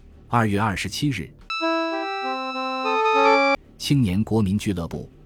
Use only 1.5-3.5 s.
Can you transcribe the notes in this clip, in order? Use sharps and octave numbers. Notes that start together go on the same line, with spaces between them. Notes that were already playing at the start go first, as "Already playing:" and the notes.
Already playing: E6
E4
G4
C4
C4
A4 D#6
D#6
C#4
D6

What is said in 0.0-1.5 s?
二月二十七日，